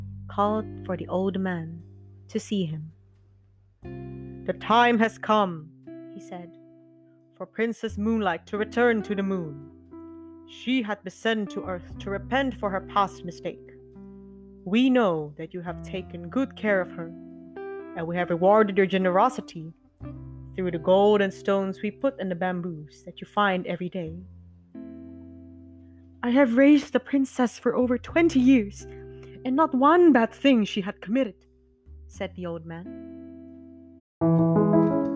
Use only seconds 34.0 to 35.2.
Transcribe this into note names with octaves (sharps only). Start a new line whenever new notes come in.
E3
E3
G#3
E4
C#4